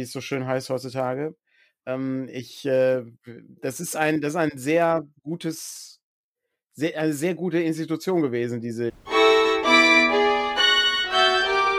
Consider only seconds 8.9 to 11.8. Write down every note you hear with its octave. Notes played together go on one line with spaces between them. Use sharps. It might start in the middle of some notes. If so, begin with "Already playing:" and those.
E4 G4 A4 C#6 E6 A#6
B3 E4 D6 A6 B6 D7
G#4 D5
C#6 F#6 A#6
F#4 E5 E6 G6 A6
G4 A#4 D6